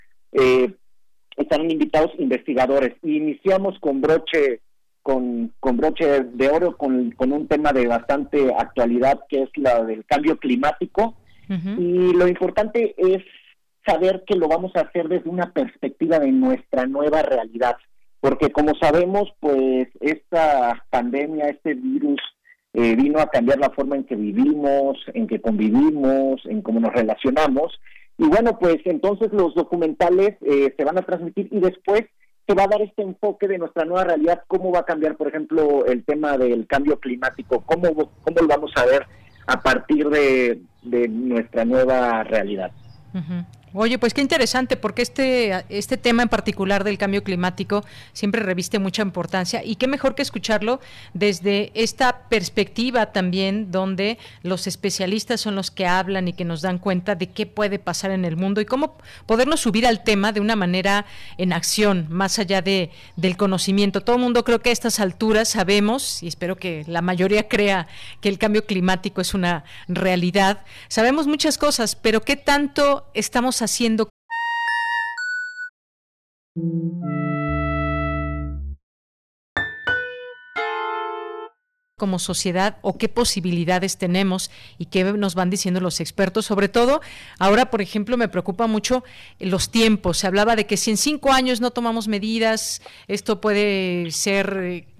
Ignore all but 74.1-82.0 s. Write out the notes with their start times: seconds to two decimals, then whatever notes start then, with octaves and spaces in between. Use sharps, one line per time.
74.32 A#5
74.68 A6
75.18 F#6
76.56 E3 F3
77.03 D3 E5
77.48 C#2
79.57 A6
79.87 B4 F#6
80.56 F4 G#4 A4